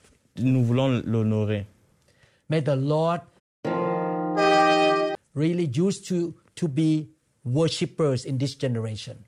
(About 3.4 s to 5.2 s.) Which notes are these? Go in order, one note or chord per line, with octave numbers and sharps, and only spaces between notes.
D#3 F3
G4 D#5